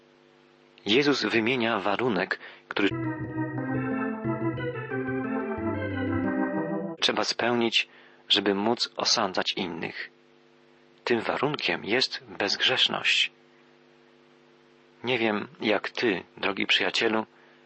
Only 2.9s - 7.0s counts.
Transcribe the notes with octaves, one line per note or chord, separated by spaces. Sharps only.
B2 E4
D#4
B2
D#4
C4 D#4
A4
A3 A4
B2 E4
E4
B2 B4
A4
C4 G4
G4
A3 A4
G4
G2 E4
C5
C4 B4
E4
G3 D#4
E3